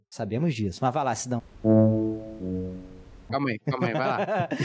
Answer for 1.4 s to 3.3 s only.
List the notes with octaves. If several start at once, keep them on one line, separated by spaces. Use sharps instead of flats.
A2
F#2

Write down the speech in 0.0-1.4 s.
Sabemos disso. Mas vai lá, Sidão.